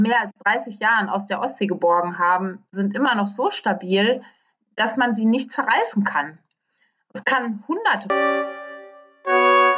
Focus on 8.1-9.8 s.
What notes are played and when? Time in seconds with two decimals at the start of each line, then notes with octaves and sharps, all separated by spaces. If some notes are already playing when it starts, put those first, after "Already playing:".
Already playing: C#4 G4 D5
9.25 B3 F#4 C#5